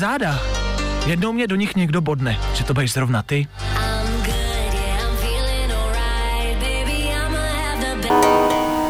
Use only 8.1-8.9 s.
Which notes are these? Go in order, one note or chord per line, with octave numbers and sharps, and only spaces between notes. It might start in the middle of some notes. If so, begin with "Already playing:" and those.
Already playing: E2 B3 D#4
D#3
D#3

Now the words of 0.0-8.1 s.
záda. Jednou mě do nich někdo bodne, že to budeš zrovna ty.